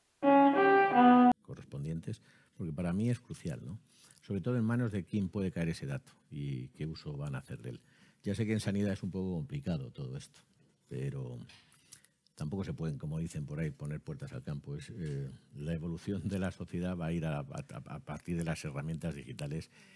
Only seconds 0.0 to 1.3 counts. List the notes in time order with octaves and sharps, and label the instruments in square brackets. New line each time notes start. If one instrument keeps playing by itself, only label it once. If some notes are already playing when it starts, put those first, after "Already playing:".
[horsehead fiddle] C#4
G4
B3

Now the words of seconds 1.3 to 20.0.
correspondientes, porque para mí es crucial, ¿no? Sobre todo en manos de quién puede caer ese dato y qué uso van a hacer de él. Ya sé que en sanidad es un poco complicado todo esto, pero tampoco se pueden, como dicen por ahí, poner puertas al campo. Eh, la evolución de la sociedad va a ir a, a, a, partir de las herramientas digitales